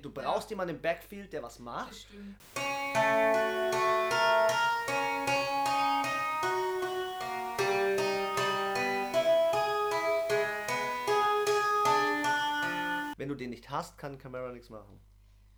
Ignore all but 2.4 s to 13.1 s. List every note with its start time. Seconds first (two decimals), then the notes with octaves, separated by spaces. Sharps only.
2.56 C#4
2.95 A3
3.34 F#4
3.72 A3
4.11 A#4
4.49 A#4
4.88 C#4
5.27 C#4
5.66 D#4
6.04 D#4
6.43 F#4
6.82 F#4
7.21 A#3
7.59 G3
7.98 D#4
8.37 G3
8.75 B3
9.14 E4
9.53 G#4
9.91 E4
10.30 G#3
10.68 B3
11.07 G#4
11.47 G#4
11.85 D4
12.24 D4
12.63 F3